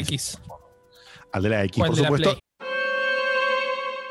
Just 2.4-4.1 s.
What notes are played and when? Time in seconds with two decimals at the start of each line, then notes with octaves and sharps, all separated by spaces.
2.63 C5 C#5 C#6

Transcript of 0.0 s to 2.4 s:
X. Al de la X, ¿Cuál por supuesto.